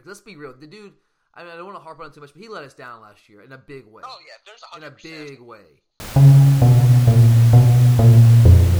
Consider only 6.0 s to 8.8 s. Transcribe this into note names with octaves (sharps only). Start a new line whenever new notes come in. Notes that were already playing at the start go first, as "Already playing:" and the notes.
C#3
B2
A#2
B2
A#2
F2